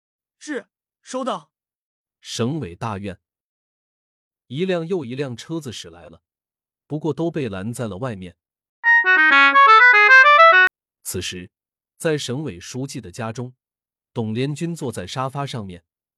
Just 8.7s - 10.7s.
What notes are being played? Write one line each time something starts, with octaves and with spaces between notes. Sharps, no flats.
A#5
F#4
D#4
C#4
C#5
A4
B4
G#4
C5
D5
E5
F#4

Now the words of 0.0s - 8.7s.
是，收到。省委大院，一辆又一辆车子驶来了，不过都被拦在了外面。